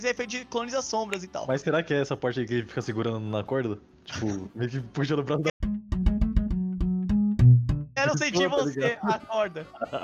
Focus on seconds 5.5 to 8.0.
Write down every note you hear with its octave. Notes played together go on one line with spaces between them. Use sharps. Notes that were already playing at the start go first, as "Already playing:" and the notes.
G#3
F#3
G#3
A3
G#3
F#3
F#3
G#3
B2
D3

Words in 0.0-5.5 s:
efeitos de clones das sombras e tal. Mas será que é essa parte aí que ele fica segurando na corda? Tipo, meio que puxando o braço da